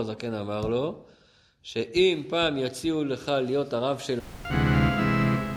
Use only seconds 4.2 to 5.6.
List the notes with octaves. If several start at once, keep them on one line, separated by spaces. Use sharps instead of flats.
F5
D2 C3 E3 G#3 F#5
F#5
F5
C3 E3 G#3 E5